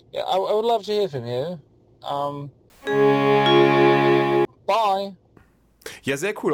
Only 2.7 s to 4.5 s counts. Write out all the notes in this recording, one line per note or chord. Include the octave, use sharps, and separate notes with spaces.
C#3 G#3 C#4 G#4
F4